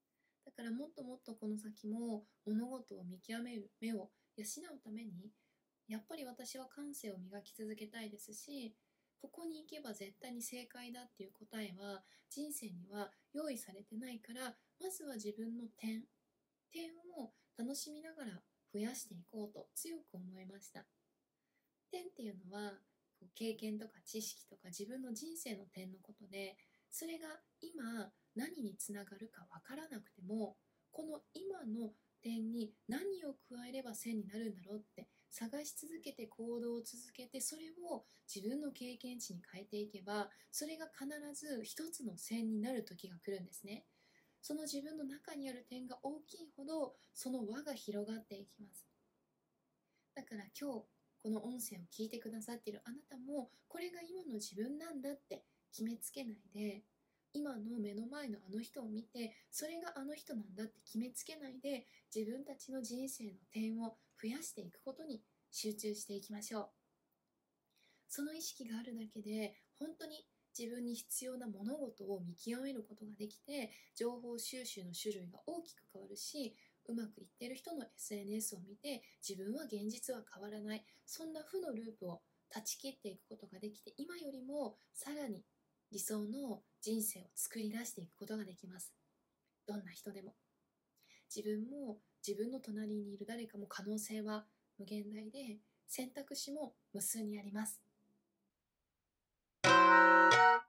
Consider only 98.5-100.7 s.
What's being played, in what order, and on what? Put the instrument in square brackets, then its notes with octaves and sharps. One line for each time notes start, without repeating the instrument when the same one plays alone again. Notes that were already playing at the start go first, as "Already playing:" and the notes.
[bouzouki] F#3 E4 C5
[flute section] A#5 E6 F#6
[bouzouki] A#3 F#5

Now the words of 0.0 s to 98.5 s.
だからもっともっとこの先も物事を見極める目を養うためにやっぱり私は感性を磨き続けたいですしここに行けば絶対に正解だっていう答えは人生には用意されてないからまずは自分の点点を楽しみながら増やしていこうと強く思いました。点っていうのは経験とか知識とか自分の人生の点のことでそれが今何につながるか分からなくてもこの今の点に何を加えれば線になるんだろうって探し続けて行動を続けてそれを自分の経験値に変えていけばそれが必ず一つの線になる時が来るんですね。その自分の中にある点が大きいほどその輪が広がっていきます。だから今日この音声を聞いてくださっているあなたもこれが今の自分なんだって決めつけないで今の目の前のあの人を見てそれがあの人なんだって決めつけないで自分たちの人生の点を増やしていくことに集中していきましょう。その意識があるだけで本当に 自分に必要な物事を見極めることができて情報収集の種類が大きく変わるしうまくいってる人の SNS を見て自分は現実は変わらない。そんな負のループを断ち切っていくことができて今よりもさらに理想の人生を作り出していくことができます。どんな人でも。自分も自分の隣にいる誰かも可能性は無限大で選択肢も無数にあります。